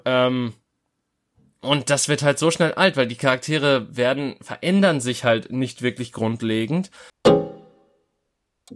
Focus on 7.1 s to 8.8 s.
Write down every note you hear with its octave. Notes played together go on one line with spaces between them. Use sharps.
C3 E3 G#3 C#4 G4 G#4